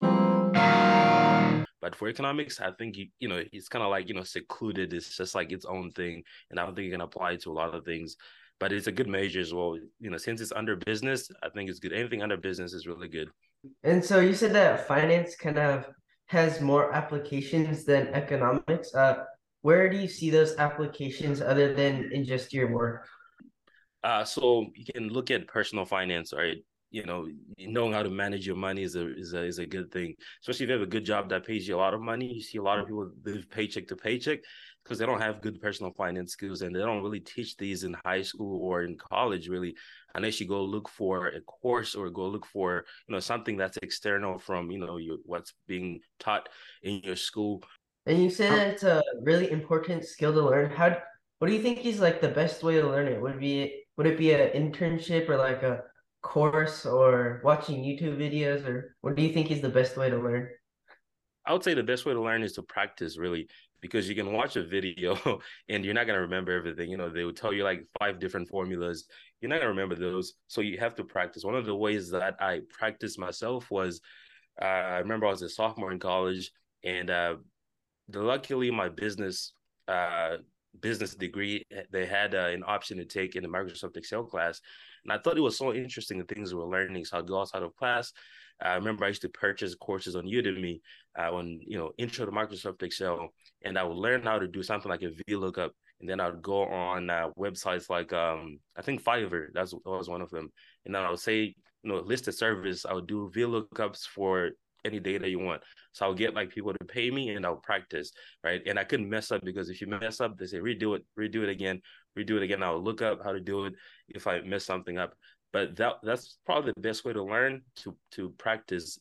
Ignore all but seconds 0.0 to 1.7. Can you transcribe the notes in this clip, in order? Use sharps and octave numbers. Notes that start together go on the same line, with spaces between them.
E3 F3 G3 G#3 A#3 C4
A#2 D#3 F#3 F5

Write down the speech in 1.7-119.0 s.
But for economics, I think, you, you know, it's kind of like, you know, secluded. It's just like its own thing. And I don't think you can apply it to a lot of things but it's a good major as well. You know, since it's under business, I think it's good. Anything under business is really good. And so you said that finance kind of has more applications than economics. Uh, where do you see those applications other than in just your work? Uh, so you can look at personal finance, right? You know, knowing how to manage your money is a is a is a good thing. Especially if you have a good job that pays you a lot of money. You see a lot of people live paycheck to paycheck because they don't have good personal finance skills and they don't really teach these in high school or in college really unless you go look for a course or go look for you know something that's external from you know your, what's being taught in your school and you say that it's a really important skill to learn how what do you think is like the best way to learn it? Would it be would it be an internship or like a course or watching YouTube videos or what do you think is the best way to learn? I would say the best way to learn is to practice really because you can watch a video and you're not going to remember everything. You know, they would tell you like five different formulas. You're not going to remember those. So you have to practice. One of the ways that I practiced myself was uh, I remember I was a sophomore in college and uh, luckily my business uh, business degree they had uh, an option to take in the Microsoft Excel class and I thought it was so interesting the things we were learning so I'd go outside of class I remember I used to purchase courses on Udemy uh, on you know intro to Microsoft Excel and I would learn how to do something like a VLOOKUP and then I would go on uh, websites like um, I think Fiverr that's that was one of them and then I would say you know list a service I would do VLOOKUPs for any data you want. So I'll get like people to pay me and I'll practice, right? And I couldn't mess up because if you mess up, they say redo it, redo it again, redo it again. I'll look up how to do it if I mess something up. But that that's probably the best way to learn to to practice.